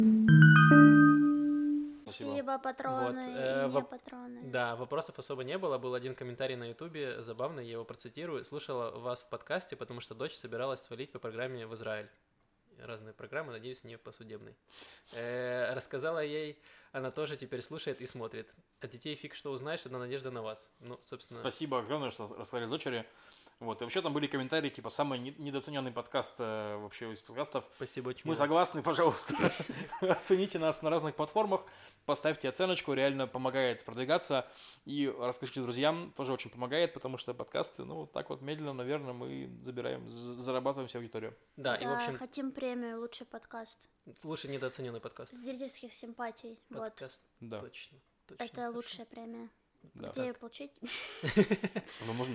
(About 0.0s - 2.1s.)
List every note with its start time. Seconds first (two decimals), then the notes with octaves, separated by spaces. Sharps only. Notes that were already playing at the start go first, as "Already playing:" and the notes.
Already playing: A3
0.28 D#3 G6
0.42 F#6
0.56 D#6 G6
0.71 D4